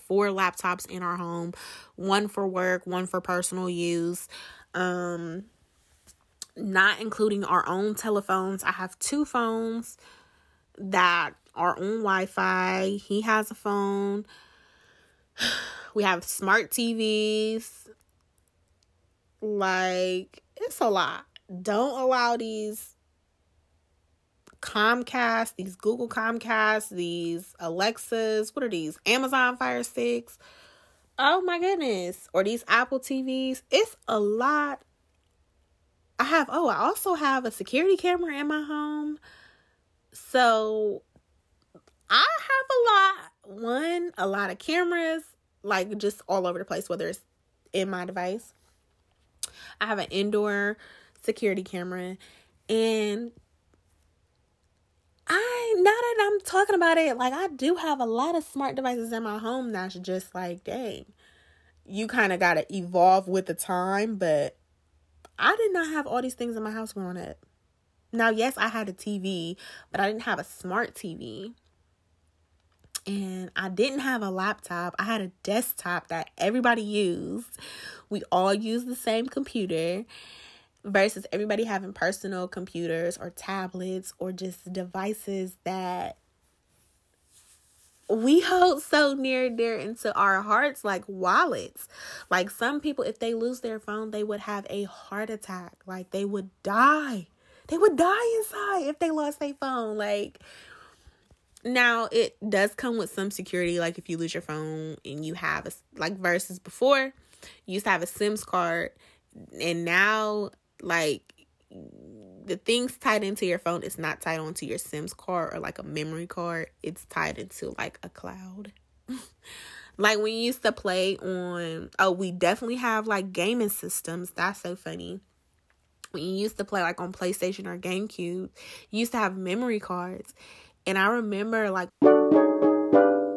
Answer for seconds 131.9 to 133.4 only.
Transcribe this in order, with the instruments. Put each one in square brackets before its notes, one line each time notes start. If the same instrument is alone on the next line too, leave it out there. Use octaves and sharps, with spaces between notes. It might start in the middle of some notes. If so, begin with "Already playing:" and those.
[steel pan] D4 F#4 A4 D5 F#5
D#4 G#4 C#5
D#4 G#4 C#5
D4 G4 B4 D5 F5